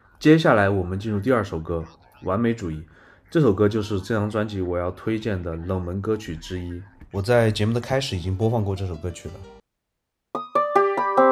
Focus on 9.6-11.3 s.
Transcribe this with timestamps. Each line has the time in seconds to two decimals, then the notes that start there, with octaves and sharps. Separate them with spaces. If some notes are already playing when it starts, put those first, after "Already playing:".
10.35 D#6
10.55 D5
10.75 G4
10.97 B5
11.17 C4